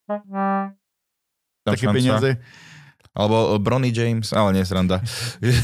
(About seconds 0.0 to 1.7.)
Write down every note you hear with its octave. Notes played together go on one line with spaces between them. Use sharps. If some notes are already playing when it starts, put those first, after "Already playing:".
G#3
G3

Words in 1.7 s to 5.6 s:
také šanca? peniaze. Alebo Bronny James, ale nie sranda,